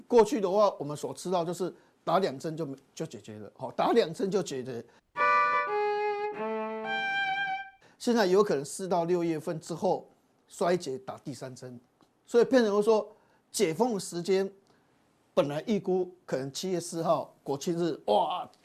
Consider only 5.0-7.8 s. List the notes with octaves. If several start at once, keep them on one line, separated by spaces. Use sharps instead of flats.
B4 D5
G#4
A3
G5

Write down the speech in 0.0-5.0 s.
过去的话，我们所知道就是打两针就就解决了，好，打两针就解决。